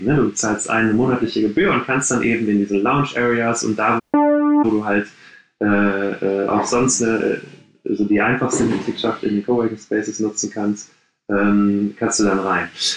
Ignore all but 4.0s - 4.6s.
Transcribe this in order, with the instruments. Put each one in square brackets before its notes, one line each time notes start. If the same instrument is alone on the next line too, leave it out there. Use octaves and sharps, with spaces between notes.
[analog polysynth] D4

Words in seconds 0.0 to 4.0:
Ne? Du zahlst eine monatliche Gebühr und kannst dann eben in diese Lounge Areas und da,